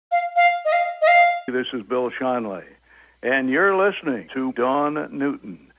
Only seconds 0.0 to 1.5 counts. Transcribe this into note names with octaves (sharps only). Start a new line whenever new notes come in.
F5
F5
D#5
F5
D#5
F5